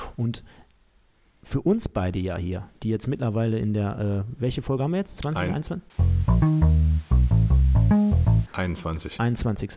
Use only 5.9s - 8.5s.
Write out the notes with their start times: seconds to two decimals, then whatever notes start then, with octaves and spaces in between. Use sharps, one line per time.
5.99 F1
6.28 A#1
6.42 D#3
6.62 D#2
7.11 B1
7.31 A1
7.50 C2
7.75 A1
7.91 G#3
8.12 E1
8.27 A1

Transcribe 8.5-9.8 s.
21. 21.